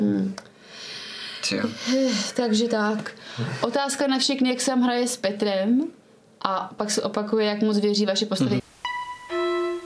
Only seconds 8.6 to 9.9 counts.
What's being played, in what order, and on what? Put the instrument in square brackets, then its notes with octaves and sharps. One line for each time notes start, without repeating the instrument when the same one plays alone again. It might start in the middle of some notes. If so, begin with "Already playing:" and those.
[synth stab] B5
[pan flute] F4 [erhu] E5